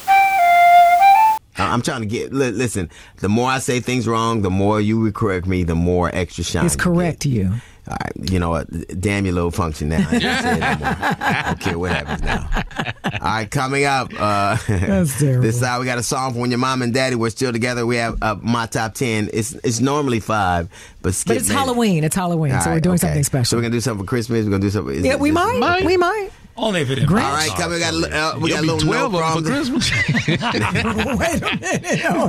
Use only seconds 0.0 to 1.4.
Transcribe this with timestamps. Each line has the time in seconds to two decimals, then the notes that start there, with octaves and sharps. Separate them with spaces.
0.08 G5
0.39 F5
1.00 G5
1.15 A5